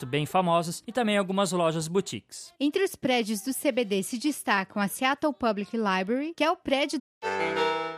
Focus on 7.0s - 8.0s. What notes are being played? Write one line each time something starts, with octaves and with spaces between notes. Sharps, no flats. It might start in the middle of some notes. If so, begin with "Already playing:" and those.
G2 A4
E3
E3 A#4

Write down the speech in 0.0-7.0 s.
bem famosas e também algumas lojas boutiques. Entre os prédios do CBD se destacam a Seattle Public Library, que é o prédio